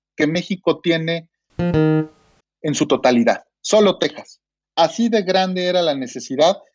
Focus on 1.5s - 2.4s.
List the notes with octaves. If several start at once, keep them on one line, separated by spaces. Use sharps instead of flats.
F3
D#3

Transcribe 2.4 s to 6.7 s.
en su totalidad, solo Texas. Así de grande era la necesidad